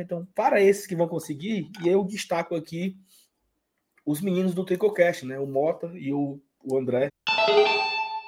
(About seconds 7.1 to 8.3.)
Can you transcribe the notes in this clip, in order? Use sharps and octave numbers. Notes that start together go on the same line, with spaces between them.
A5
E5
G#4
G5
A5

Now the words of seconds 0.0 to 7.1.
Então, para esses que vão conseguir, e eu destaco aqui os meninos do Tricocast, né? O Mota e o, o André.